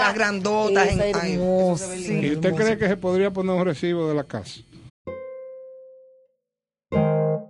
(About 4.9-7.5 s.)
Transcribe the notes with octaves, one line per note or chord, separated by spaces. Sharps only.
C5
D#3 G#3 A#4 C5